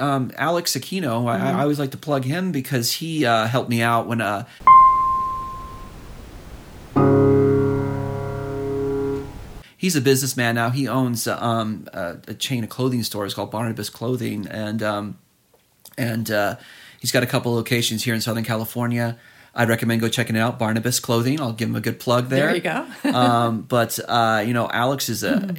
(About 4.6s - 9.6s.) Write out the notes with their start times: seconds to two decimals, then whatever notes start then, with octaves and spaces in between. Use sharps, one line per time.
4.67 C6
6.96 G#2 C#3 G#3 F#4 D#6